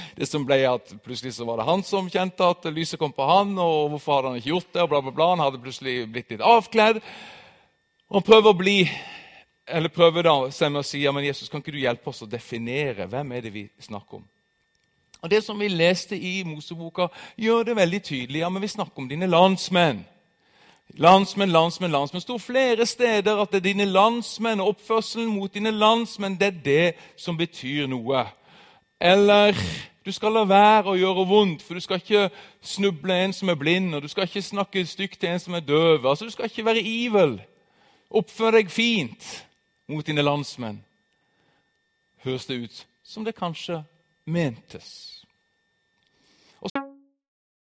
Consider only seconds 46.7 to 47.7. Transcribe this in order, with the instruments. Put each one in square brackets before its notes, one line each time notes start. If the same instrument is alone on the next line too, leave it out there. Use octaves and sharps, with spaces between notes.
[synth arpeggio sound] C#4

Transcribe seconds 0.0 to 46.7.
det som ble at plutselig så var det han som kjente at lyset kom på han, og hvorfor hadde han ikke gjort det? og bla bla bla. Han hadde plutselig blitt litt avkledd. Og Han prøver å bli, eller prøver da med å si ja, men Jesus, kan ikke du hjelpe oss å definere hvem er det vi snakker om? Og Det som vi leste i Moseboka, gjør det veldig tydelig. ja, men Vi snakker om dine landsmenn. Landsmenn, landsmenn, landsmenn. Det står flere steder at det er dine landsmenn og oppførselen mot dine landsmenn det er det som betyr noe. Eller du skal la være å gjøre vondt, for du skal ikke snuble en som er blind, og du skal ikke snakke stygt til en som er døv. Altså, Du skal ikke være evil. Oppfør deg fint mot dine landsmenn. Høres det ut som det kanskje mentes. Og